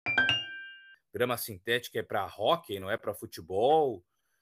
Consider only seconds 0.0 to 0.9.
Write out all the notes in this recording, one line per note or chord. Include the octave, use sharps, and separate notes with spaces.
D7
G6
F7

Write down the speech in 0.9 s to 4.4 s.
grama sintética é para hockey, não é para futebol.